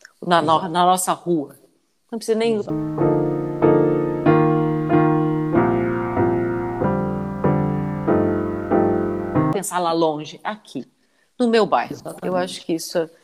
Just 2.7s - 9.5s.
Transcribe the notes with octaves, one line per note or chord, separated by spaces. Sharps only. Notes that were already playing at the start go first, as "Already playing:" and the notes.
Already playing: D#3 A3 D#4 A4
D3 F3 A#3 D#4 A4
D3 F3 A#3 D#4 A4
D#3 A#3 F4
D#3 A#3 F4
C2 A#2 F3
C2 A#2 F3
F2 D3 G3
F2 D3 G3
G2 F3 A3 D#4 G4
G2 F3 A3 D#4 G4
C3 D#3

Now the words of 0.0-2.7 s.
na, na, na nossa rua. Não precisa nem Exato.